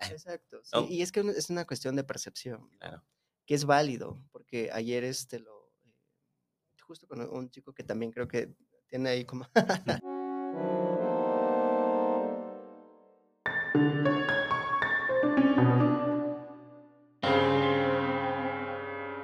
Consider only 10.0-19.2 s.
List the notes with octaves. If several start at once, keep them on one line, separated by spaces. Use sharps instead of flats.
C#4 F#4
D#3 F3 F#3 D4 E4 B4
G3 A#3 B3 D#4 A4 C5
A6
D3
C#5
G#6
C#6
A6
C5
D4
C#4
B2
D4
G2 C#3 C4 G#4 C5 F5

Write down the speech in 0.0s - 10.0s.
Exacto. Y es que es una cuestión de percepción. Claro. Que es válido, porque ayer este lo. Justo con un chico que también creo que tiene ahí como